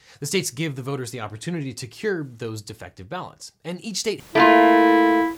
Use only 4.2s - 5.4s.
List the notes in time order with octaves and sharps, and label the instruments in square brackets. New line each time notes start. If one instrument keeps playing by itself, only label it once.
[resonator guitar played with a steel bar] A3 A#3 F4 [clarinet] E4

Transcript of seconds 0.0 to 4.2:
The states give the voters the opportunity to cure those defective ballots, and each state